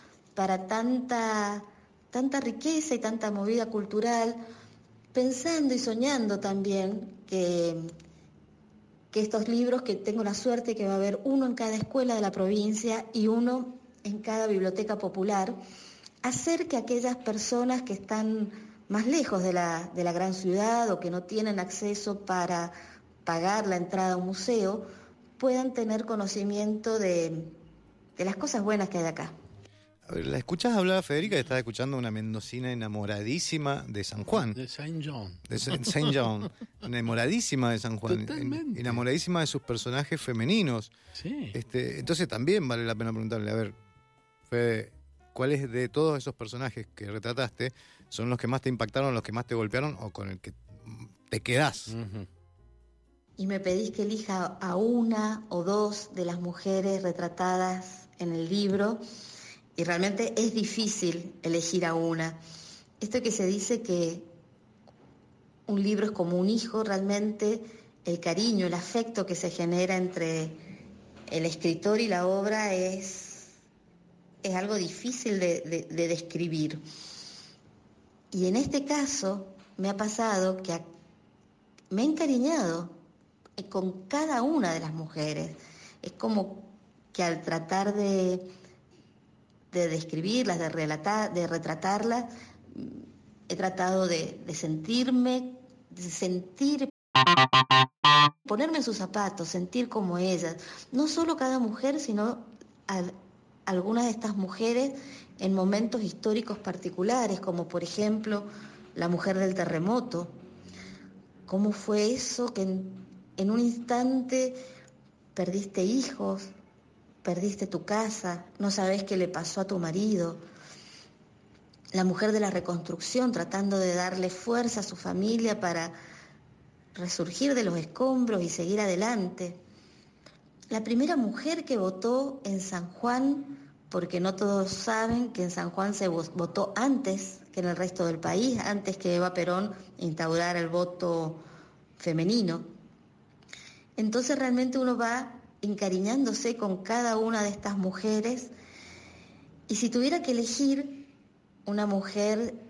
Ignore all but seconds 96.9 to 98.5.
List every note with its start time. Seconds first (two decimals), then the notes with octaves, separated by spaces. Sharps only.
97.15 C3
97.27 F3
97.37 C3
97.54 C3
97.71 C3
98.05 D3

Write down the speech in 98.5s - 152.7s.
ponerme en sus zapatos, sentir como ellas. No solo cada mujer, sino al- algunas de estas mujeres en momentos históricos particulares, como por ejemplo la mujer del terremoto. ¿Cómo fue eso que en, un instante perdiste hijos, perdiste tu casa, no sabes qué le pasó a tu marido? La mujer de la reconstrucción tratando de darle fuerza a su familia para resurgir de los escombros y seguir adelante. La primera mujer que votó en San Juan, porque no todos saben que en San Juan se vo- votó antes que en el resto del país, antes que Eva Perón instaurara el voto femenino. Entonces realmente uno va encariñándose con cada una de estas mujeres y si tuviera que elegir una mujer